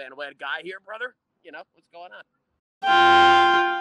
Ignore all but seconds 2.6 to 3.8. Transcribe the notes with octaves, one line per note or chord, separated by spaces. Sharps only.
F4 G5